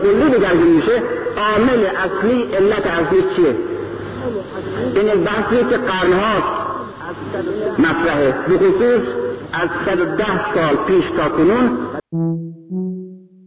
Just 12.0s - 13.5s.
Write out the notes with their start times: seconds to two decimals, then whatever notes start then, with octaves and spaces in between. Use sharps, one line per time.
12.12 E3
12.71 F#3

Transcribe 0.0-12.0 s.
کلی دگرگون میشه. عامل اصلی علت اصلی چیه؟ این بحثی که قرنهاست مطرحه به خصوص از 110 سال پیش تا کنون